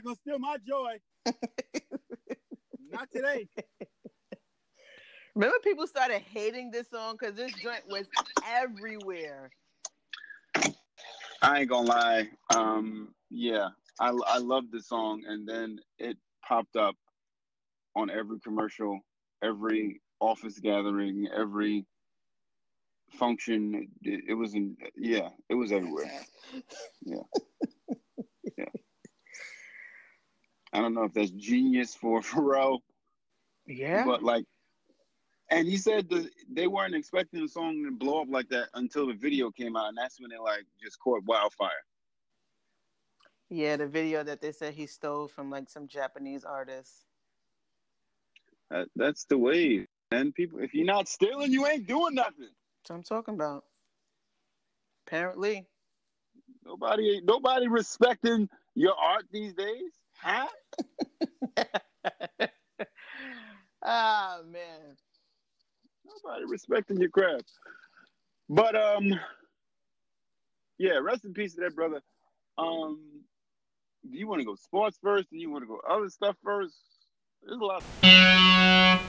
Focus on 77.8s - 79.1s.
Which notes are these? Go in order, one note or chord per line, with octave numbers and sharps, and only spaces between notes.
F#3